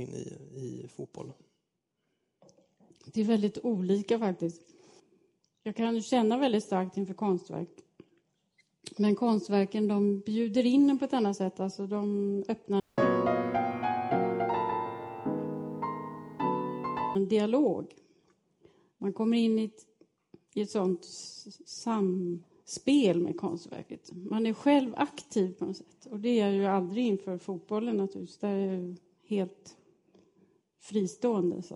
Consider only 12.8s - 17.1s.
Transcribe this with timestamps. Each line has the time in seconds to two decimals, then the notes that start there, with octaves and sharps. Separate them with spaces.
12.98 A#2 F#3 B3 C#5 D#5
13.26 D#5 F5
13.54 F5 G5
13.83 F#5 G#5
14.11 A#2 F#3 A#3 F5 G5
14.40 F5 G5
14.49 A#5
14.54 A5 B5
14.69 A5 B5
15.25 D#3 G#3 B3
15.82 A#5 C6
16.39 D3 F#3 B3 A5 B5
16.84 C6
16.97 A5 B5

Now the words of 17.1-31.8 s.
en dialog. Man kommer in i ett, i ett sånt samspel med konstverket. Man är själv aktiv på något sätt. Och det är jag ju aldrig inför fotbollen naturligtvis. Där är jag helt fristående så